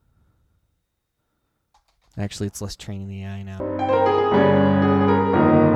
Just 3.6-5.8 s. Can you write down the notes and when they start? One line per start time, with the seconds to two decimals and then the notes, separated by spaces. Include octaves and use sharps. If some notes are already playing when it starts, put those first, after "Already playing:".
Already playing: G2 G3 C4 D#4
3.79 G5
3.89 C5
3.93 A#4
4.06 G#4
4.18 G#4
4.31 G1 G2 G3 C#4
4.82 G#4
5.00 G#4
5.08 A#4
5.33 G1 F2 D#3 A#3 D#4 A#4
5.50 D#5